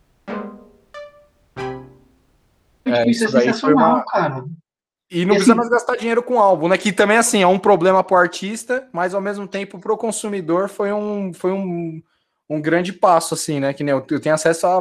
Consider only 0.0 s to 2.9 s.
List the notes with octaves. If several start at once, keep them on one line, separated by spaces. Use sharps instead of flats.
G3 G#3 A#3 B3 C5
D5
A#1 C3 G4 G5 G#5 B5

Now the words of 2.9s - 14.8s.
é, tipo, isso, isso é sensacional, uma... cara. E não e precisa assim, mais gastar dinheiro com álbum, né? Que também, assim, é um problema pro artista, mas ao mesmo tempo pro consumidor foi um, foi um, um grande passo, assim, né? Que nem eu, eu tenho acesso a